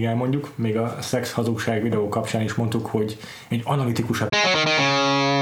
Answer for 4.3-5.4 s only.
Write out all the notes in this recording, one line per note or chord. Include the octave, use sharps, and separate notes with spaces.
G#3
F#3
D#3
D#3
C#3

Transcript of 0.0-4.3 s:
elmondjuk, még a szex hazugság videó kapcsán is mondtuk, hogy egy analitikusabb